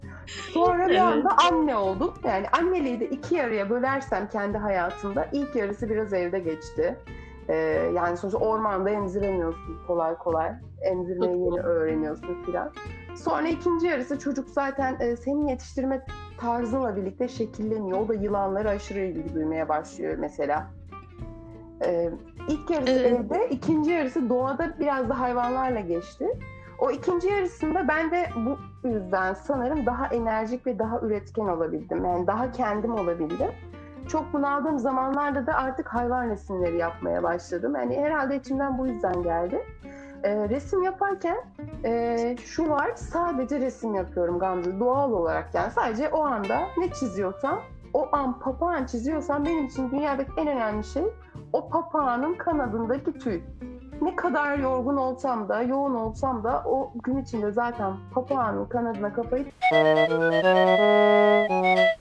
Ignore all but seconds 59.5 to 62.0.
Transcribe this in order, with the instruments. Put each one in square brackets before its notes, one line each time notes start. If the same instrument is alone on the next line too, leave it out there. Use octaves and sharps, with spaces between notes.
[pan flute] F#5
[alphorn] D#3 [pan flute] E5
[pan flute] D#5
E5
[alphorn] E3 [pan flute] A#4
[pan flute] B4
D#5
[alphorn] F#3 [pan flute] C#5
[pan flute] D#5
E5
[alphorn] G#3
[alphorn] F#3 [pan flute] G#5
[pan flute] F#5
E5